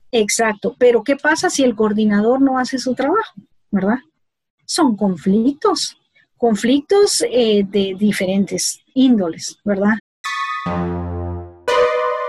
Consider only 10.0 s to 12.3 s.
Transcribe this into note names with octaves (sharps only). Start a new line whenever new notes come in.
C#6 D#6 A6 B6
F2
B4 D5 D#5 C6